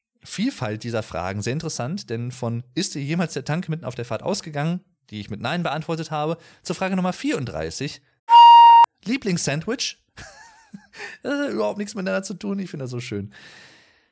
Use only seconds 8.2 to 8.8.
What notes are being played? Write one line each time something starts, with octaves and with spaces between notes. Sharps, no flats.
A#5